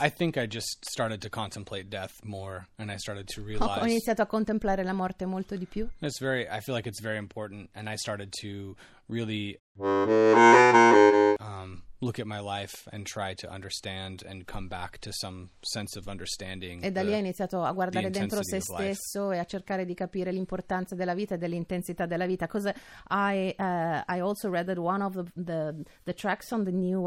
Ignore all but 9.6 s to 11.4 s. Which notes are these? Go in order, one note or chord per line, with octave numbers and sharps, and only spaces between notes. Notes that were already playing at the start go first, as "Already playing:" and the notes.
G2
A2
A#2
B2
A#2
G#2
G#2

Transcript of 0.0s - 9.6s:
I think I just started to contemplate death more, and I started to Ho, ho realize iniziato a contemplare la morte molto di più. it's very. I feel like it's very important, and I started to really